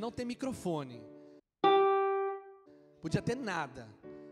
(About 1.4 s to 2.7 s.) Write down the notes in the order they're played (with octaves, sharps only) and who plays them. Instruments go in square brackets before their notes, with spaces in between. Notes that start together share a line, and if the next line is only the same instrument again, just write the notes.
[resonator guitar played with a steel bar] G4